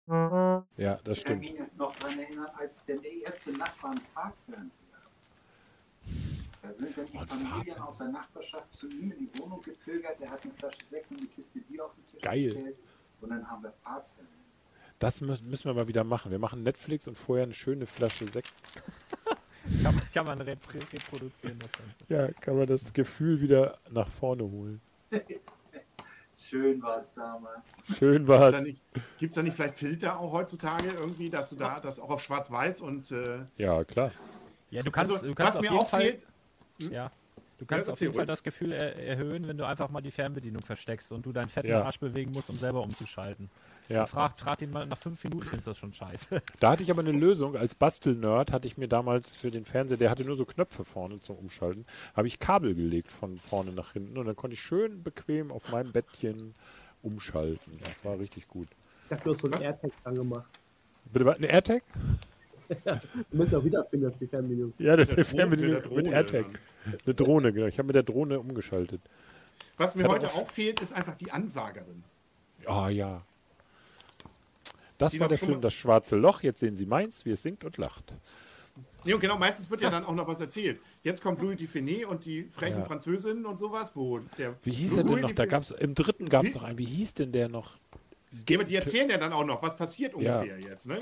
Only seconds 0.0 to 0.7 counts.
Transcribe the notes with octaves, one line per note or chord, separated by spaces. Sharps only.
E3
F#3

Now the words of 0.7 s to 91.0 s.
Ja, das ich kann stimmt. mich noch daran erinnern, als denn der erste Nachbar ein Farbfernseher Da sind dann die Und Familien Farbfernseher. aus der Nachbarschaft zu ihm in die Wohnung gepilgert. Der hat eine Flasche Sekt und eine Kiste Bier auf den Tisch Geil. gestellt. Und dann haben wir Farbfernsehen. Das mü- müssen wir mal wieder machen. Wir machen Netflix und vorher eine schöne Flasche Sekt. Kann, man- kann man repro reproduzieren, das Ganze. Ja, kann man das Gefühl wieder nach vorne holen. Schön war es damals. Schön Gibt war's. es da, nicht- gibt's da nicht vielleicht Filter auch heutzutage irgendwie, dass du da das auch auf Schwarz-Weiß und äh, Ja, klar. Ja, du kannst, also, du kannst was auf mir jeden auch Fall, fehlt, ja, du kannst Ja, auf jeden Fall das Gefühl er erhöhen, wenn du einfach mal die Fernbedienung versteckst und du deinen fetten Ja. Arsch bewegen musst, um selber umzuschalten. Ja. Frag, frag ihn mal nach fünf Minuten, findest du das schon scheiße. Da hatte ich aber eine Lösung. Als Bastelnerd hatte ich mir damals für den Fernseher, der hatte nur so Knöpfe vorne zum Umschalten, habe ich Kabel gelegt von vorne nach hinten und dann konnte ich schön bequem auf meinem Bettchen umschalten. Das war richtig gut. Ich habe bloß so einen Was? AirTag dran gemacht. Bitte, was? Eine AirTag? Du musst auch wiederfinden, dass die Fernbedienung. Ja, das der der Drohne- Fernbedienung mit der mit Drohne AirTag. Eine Drohne, genau. Ich habe mit der Drohne umgeschaltet. was mir heute auch- auch fehlt, ist einfach die Ansagerin. Ah ja. Das war der Film Das Schwarze Loch. Jetzt sehen Sie meins, wie es singt und lacht. Nee, und genau, meistens wird ja dann auch noch was erzählt. Jetzt kommt Louis Dufiné und die frechen Ja. Französinnen und sowas, wo der. Wie hieß er Louis denn noch? Da gab's, Im dritten gab es noch einen. Wie hieß denn der noch? Ja, aber die erzählen ja dann auch noch, was passiert ungefähr jetzt, ne?